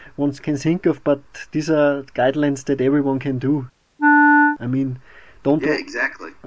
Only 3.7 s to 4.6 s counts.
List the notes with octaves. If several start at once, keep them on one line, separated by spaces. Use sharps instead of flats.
D4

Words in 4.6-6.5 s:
I mean, don't Yeah, exactly.